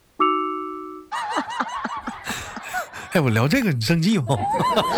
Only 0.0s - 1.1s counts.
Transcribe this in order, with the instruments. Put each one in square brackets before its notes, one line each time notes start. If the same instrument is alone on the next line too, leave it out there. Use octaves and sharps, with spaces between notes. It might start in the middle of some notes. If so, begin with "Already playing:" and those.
[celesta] D#4 F#4 D6 E6 C#7 F7